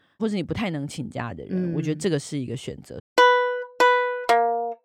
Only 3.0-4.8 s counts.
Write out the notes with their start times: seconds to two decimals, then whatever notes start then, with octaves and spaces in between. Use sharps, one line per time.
3.18 B4
3.80 B4
4.29 A#3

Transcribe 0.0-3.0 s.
或者你不太能请假的人，嗯、我觉得这个是一个选择。